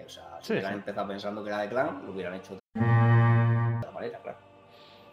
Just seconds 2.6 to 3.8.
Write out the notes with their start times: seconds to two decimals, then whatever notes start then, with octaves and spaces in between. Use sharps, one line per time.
2.79 A#2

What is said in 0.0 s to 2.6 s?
O sea, si Sí, hubieran empezado pensando que era de clan, lo hubieran hecho de